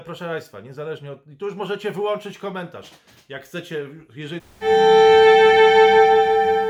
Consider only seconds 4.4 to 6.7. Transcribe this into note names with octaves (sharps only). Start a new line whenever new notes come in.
A4 G5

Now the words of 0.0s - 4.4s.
proszę Państwa, niezależnie od... I tu już możecie wyłączyć komentarz, jak chcecie, jeżeli